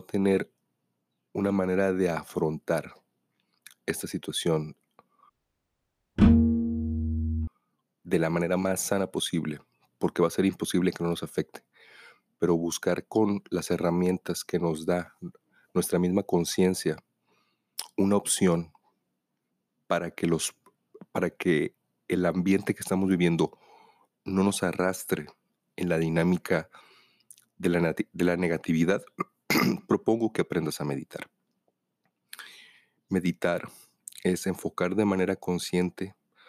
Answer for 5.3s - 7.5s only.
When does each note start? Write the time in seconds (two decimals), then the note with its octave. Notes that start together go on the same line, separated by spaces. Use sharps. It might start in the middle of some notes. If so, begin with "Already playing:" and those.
6.18 E2 A#3